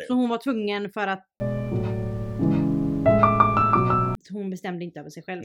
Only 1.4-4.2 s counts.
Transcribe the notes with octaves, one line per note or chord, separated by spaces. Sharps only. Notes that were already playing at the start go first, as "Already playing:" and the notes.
Already playing: B2 G#3 D5
A2 F#3
C#3 E3 G#3
A2 G#3 E5
D6
D6
E6
B2 F#3 D6
E6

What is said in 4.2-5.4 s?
hon bestämde inte över sig själv.